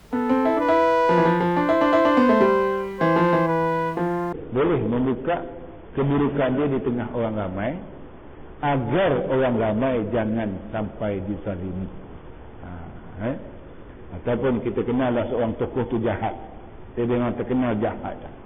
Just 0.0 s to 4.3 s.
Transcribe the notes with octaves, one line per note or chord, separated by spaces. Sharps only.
B3 A4
C4
E4
D4 B4
E4
F3
E3
F3
F3
D4 C5
E4
D4
E4
D4
B3
A3
G3
E3 C5
F3
E3
B4
F3 F4